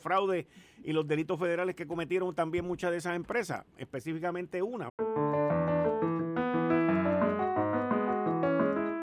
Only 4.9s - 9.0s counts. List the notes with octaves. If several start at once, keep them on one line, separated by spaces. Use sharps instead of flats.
A3
D3
D4
E2
D4
A3
E3
E3
B3
E3
E4
F#2
D4
G#3
F#4
G#2
B3
G#3
F#4
E3
C#4
G#3
E4